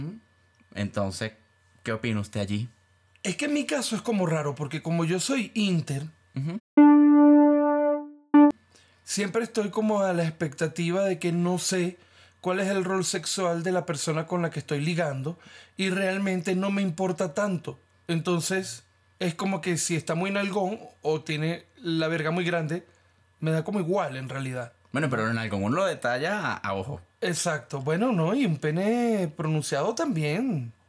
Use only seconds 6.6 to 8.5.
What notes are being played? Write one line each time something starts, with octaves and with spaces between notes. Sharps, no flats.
D4
D4